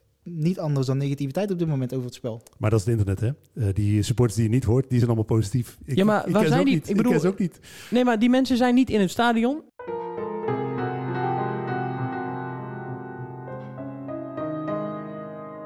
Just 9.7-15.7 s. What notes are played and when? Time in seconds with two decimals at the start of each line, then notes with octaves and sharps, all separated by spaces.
9.79 B4
9.87 F3 A#4
10.17 G#3 A4
10.43 A4
10.48 C3 G#4
10.78 C3 F#4
11.08 F3
11.14 F#4
11.23 G4
11.37 G#3
11.67 C3 F#4
11.98 C3
12.12 F#4
12.27 F3
12.58 G#3
12.87 C3
13.18 C3
13.48 G#3 C5
13.78 C#4 E5
14.08 E4 D#5
14.37 D#3 D#5
14.68 G#3 D#5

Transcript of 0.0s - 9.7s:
niet anders dan negativiteit op dit moment over het spel. Maar dat is het internet, hè? Eh, die supporters die je niet hoort, die zijn allemaal positief. Ik, Ja, maar ik waar ken ze zijn ook die? niet. Ik bedoel- ken ze ook niet. Nee, maar die mensen zijn niet in het stadion.